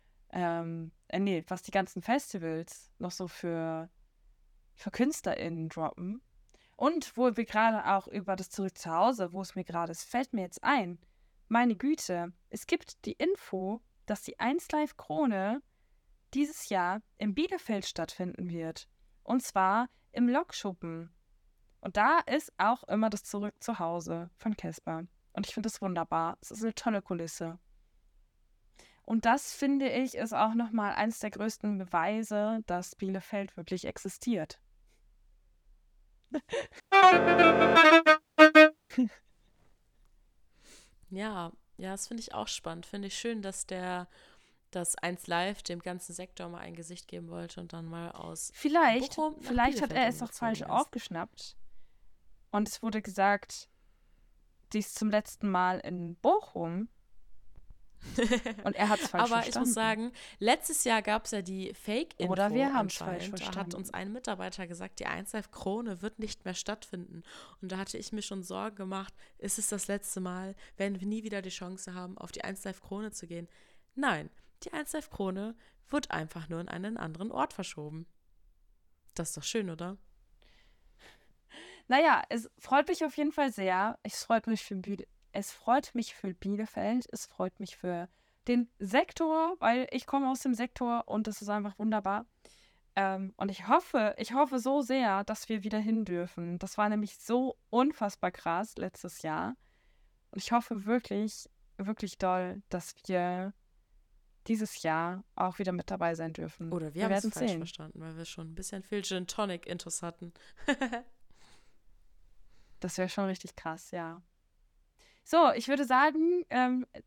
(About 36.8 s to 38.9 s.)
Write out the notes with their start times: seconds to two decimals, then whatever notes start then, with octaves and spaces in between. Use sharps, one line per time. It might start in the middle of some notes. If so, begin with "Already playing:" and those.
36.92 G4
37.03 F#4
37.12 F#2 C#3 F3 A3 F4
37.27 F4
37.38 F4
37.43 E4
37.59 E4
37.76 E4
37.83 D#4
37.91 E4
38.06 D#4
38.39 D#4
38.55 D#4